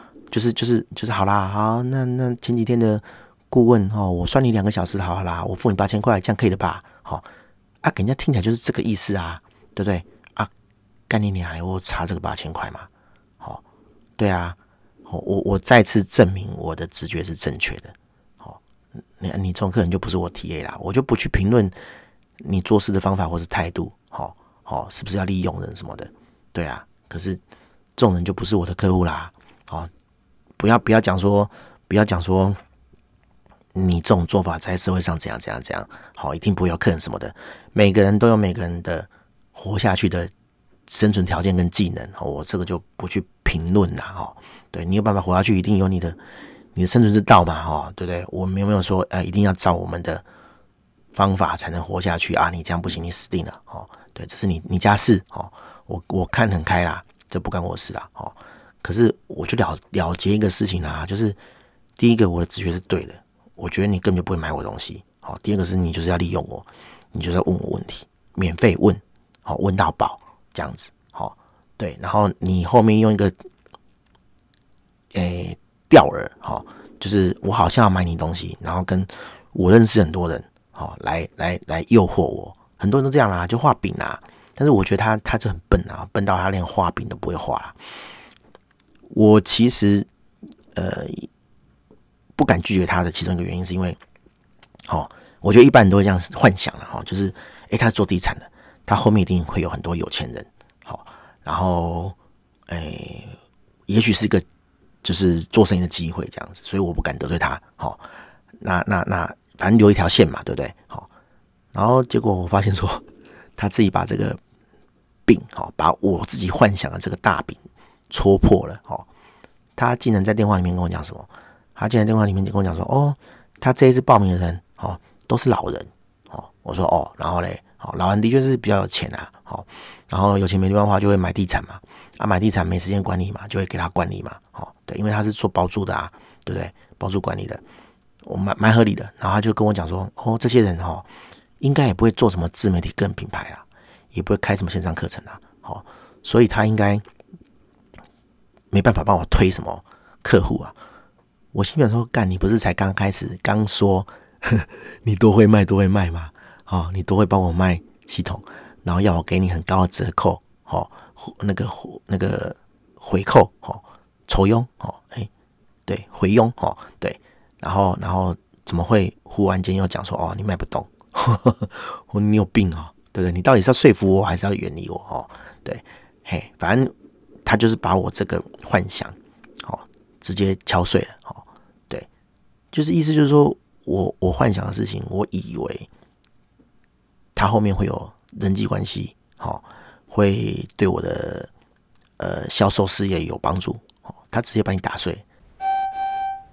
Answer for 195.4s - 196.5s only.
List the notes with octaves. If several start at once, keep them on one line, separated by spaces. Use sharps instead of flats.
G5
G5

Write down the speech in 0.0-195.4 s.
就是就是就是好啦，好，那那前几天的顾问哦，我算你两个小时，好好啦，我付你八千块，这样可以了吧？好啊，给人家听起来就是这个意思啊，对不对？啊，干你娘，我差这个八千块嘛？好，对啊，我我再次证明我的直觉是正确的。好，你你这种客人就不是我 TA 啦，我就不去评论。你做事的方法或是态度，好，好，是不是要利用人什么的？对啊，可是这种人就不是我的客户啦，好，不要不要讲说，不要讲说，你这种做法在社会上怎样怎样怎样，好，一定不会有客人什么的。每个人都有每个人的活下去的生存条件跟技能，我这个就不去评论啦，哈，对，你有办法活下去，一定有你的你的生存之道嘛，哈，对不对？我们有没有说，呃，一定要照我们的。方法才能活下去啊！你这样不行，你死定了哦。对，这是你你家事哦。我我看很开啦，这不干我事啦哦。可是我就了了结一个事情啦，就是第一个我的直觉是对的，我觉得你根本就不会买我东西。好，第二个是你就是要利用我，你就是要问我问题，免费问，好，问到饱这样子。好，对，然后你后面用一个诶钓饵，好，就是我好像要买你东西，然后跟我认识很多人。好，来来来诱惑我，很多人都这样啦，就画饼啦。但是我觉得他他就很笨啊，笨到他连画饼都不会画啦。我其实呃不敢拒绝他的其中一个原因是因为，哦，我觉得一般人都会这样幻想了哈，就是诶，他是做地产的，他后面一定会有很多有钱人，好，然后诶，也许是一个就是做生意的机会这样子，所以我不敢得罪他。好，那那那。那反正留一条线嘛，对不对？好，然后结果我发现说，他自己把这个饼，好，把我自己幻想的这个大饼戳破了。哦，他竟然在电话里面跟我讲什么？他竟然电话里面就跟我讲说，哦，他这一次报名的人，哦，都是老人。哦，我说哦，然后嘞，哦，老人的确是比较有钱啊。好，然后有钱没地方花，就会买地产嘛。啊，买地产没时间管理嘛，就会给他管理嘛。好，对，因为他是做包租的啊，对不对？包租管理的。我蛮蛮合理的，然后他就跟我讲说：“哦，这些人哦，应该也不会做什么自媒体个人品牌啊，也不会开什么线上课程啊，好，所以他应该没办法帮我推什么客户啊。”我心想说：“干，你不是才刚开始刚说呵你多会卖多会卖吗？哦，你多会帮我卖系统，然后要我给你很高的折扣，哦，那个那个回扣，哦，酬佣，哦，哎，对，回佣，哦，对。”然后，然后怎么会忽然间又讲说哦，你卖不动，我 你有病哦，对不对？你到底是要说服我，还是要远离我？哦，对，嘿，反正他就是把我这个幻想，哦，直接敲碎了，哦，对，就是意思就是说我我幻想的事情，我以为他后面会有人际关系，哦，会对我的呃销售事业有帮助，哦，他直接把你打碎，